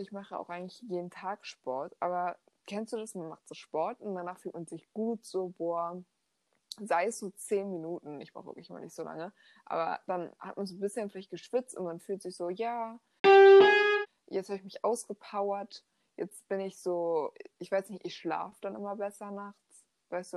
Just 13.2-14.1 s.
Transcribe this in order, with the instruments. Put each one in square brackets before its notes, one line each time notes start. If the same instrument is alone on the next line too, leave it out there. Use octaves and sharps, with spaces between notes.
[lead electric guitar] G4
G#4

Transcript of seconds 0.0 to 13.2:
Ich mache auch eigentlich jeden Tag Sport. Aber kennst du das? Man macht so Sport und danach fühlt man sich gut, so, boah, sei es so zehn Minuten, ich brauche wirklich mal nicht so lange, aber dann hat man so ein bisschen vielleicht geschwitzt und man fühlt sich so, ja,